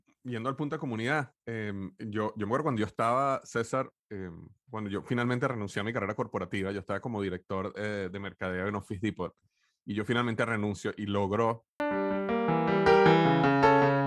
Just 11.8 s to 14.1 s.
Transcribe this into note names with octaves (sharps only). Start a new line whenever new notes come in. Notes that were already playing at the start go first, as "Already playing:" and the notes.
Already playing: D4
G3
G3
A#3
E3
G3
G3 G4 A#4
E3
C#3
C#3
C#4 A4
C#3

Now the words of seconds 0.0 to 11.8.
yendo al punto de comunidad, em, yo, yo me acuerdo cuando yo estaba, César, em, cuando yo finalmente renuncié a mi carrera corporativa, yo estaba como director eh, de mercadeo en Office Depot, y yo finalmente renuncio y logro